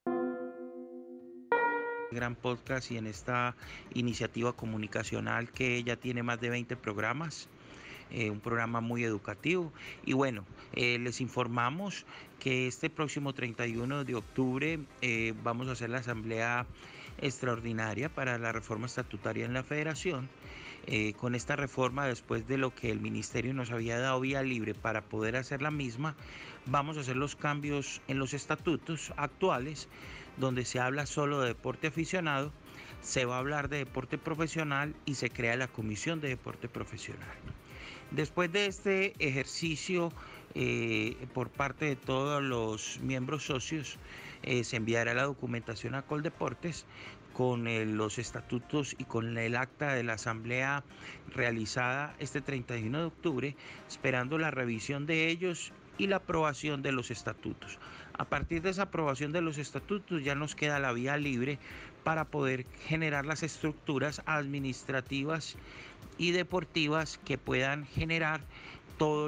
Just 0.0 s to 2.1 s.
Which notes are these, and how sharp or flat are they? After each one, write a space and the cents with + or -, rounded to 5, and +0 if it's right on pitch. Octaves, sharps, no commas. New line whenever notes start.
B3 +35 F4 +0
D4 +0 A#4 +30